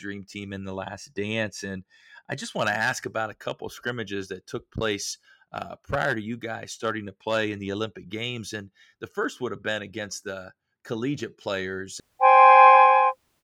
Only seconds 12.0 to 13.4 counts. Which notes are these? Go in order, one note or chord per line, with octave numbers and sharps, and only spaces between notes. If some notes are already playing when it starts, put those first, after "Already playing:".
C5 G5 G#5 C6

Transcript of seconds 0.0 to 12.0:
Dream Team in The Last Dance. And I just want to ask about a couple scrimmages that took place uh, prior to you guys starting to play in the Olympic Games. And the first would have been against the collegiate players.